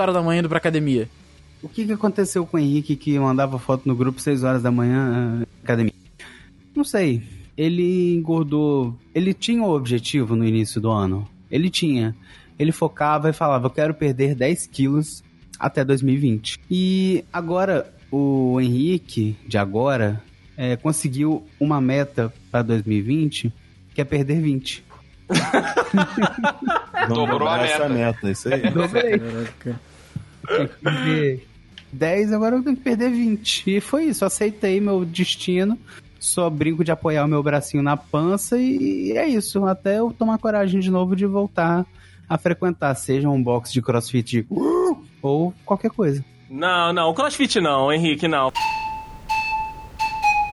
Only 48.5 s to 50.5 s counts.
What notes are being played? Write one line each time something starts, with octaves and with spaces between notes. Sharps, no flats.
A#5
A5
A5
A5
G#5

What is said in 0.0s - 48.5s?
horas da manhã indo pra academia? O que, que aconteceu com o Henrique que mandava foto no grupo 6 horas da manhã na academia? Não sei. Ele engordou. Ele tinha o objetivo no início do ano. Ele tinha. Ele focava e falava: Eu quero perder 10 quilos até 2020. E agora, o Henrique, de agora, é, conseguiu uma meta para 2020 que é perder 20. Vamos Dobrou a essa meta. meta, isso aí. Dobrei. Caraca. Tinha que perder 10, agora eu tenho que perder 20. E foi isso, aceitei meu destino. Só brinco de apoiar o meu bracinho na pança e é isso. Até eu tomar coragem de novo de voltar a frequentar, seja um box de crossfit uh, ou qualquer coisa. Não, não, crossfit não, Henrique, não.